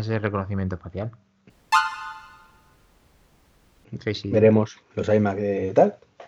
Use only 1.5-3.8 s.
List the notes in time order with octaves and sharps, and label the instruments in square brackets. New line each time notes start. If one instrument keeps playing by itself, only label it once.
[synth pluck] A5 C6 D#6 F6 F#6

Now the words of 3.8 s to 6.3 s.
Veremos los iMac de tal.